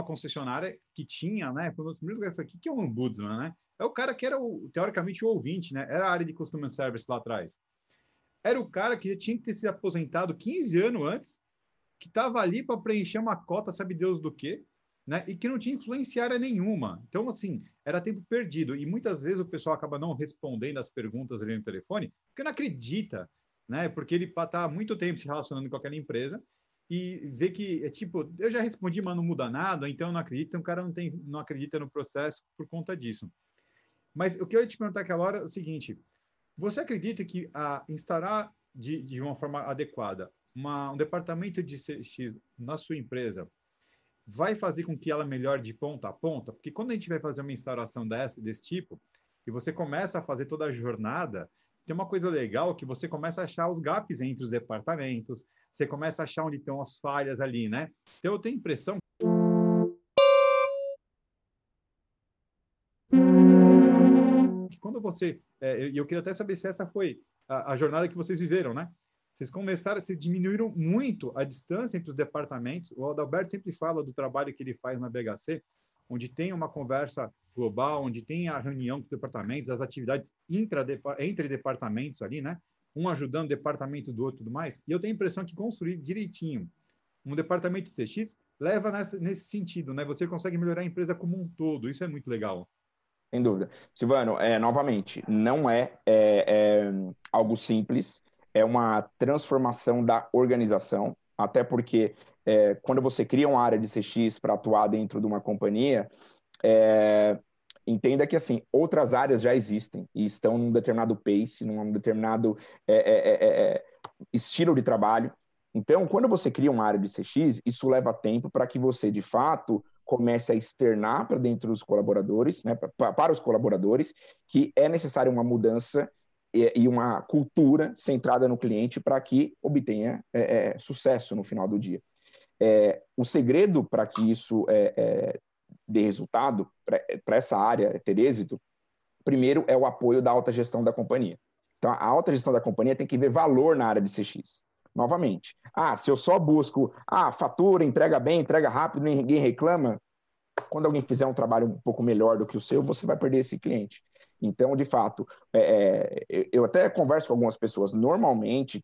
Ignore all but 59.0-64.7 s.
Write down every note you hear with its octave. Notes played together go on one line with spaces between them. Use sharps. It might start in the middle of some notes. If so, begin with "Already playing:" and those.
F3 A3
C5 C#5 D6
F#3 A#3 C4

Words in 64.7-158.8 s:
que quando você, é, eu queria até saber se essa foi a, a jornada que vocês viveram, né? Vocês começaram, vocês diminuíram muito a distância entre os departamentos. O Adalberto sempre fala do trabalho que ele faz na BHC, onde tem uma conversa global, onde tem a reunião com os departamentos, as atividades entre departamentos ali, né? Um ajudando o departamento do outro e tudo mais. E eu tenho a impressão que construir direitinho um departamento de CX leva nessa, nesse sentido, né? Você consegue melhorar a empresa como um todo. Isso é muito legal. Sem dúvida. Silvano, é, novamente, não é, é, é algo simples é uma transformação da organização, até porque é, quando você cria uma área de CX para atuar dentro de uma companhia, é, entenda que assim outras áreas já existem e estão num determinado pace, num determinado é, é, é, é estilo de trabalho. Então, quando você cria uma área de CX, isso leva tempo para que você, de fato, comece a externar para dentro dos colaboradores, né, pra, para os colaboradores, que é necessária uma mudança e, uma cultura centrada no cliente para que obtenha é, é, sucesso no final do dia. É, o segredo para que isso é, é, dê resultado, para essa área ter êxito, primeiro é o apoio da alta gestão da companhia. Então, a alta gestão da companhia tem que ver valor na área de CX. Novamente, ah, se eu só busco, ah, fatura, entrega bem, entrega rápido, ninguém reclama, quando alguém fizer um trabalho um pouco melhor do que o seu, você vai perder esse cliente. Então, de fato, é, é eu até converso com algumas pessoas. Normalmente,